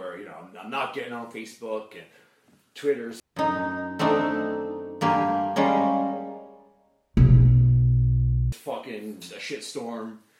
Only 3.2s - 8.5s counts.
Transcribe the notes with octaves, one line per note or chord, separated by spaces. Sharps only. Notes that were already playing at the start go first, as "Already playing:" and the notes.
F#2 D#4
A3 C4 D4 D#4
G2 A#3 G4 G#5
G3 G#3 A#3 C#4
B1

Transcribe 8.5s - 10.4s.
fucking a shitstorm,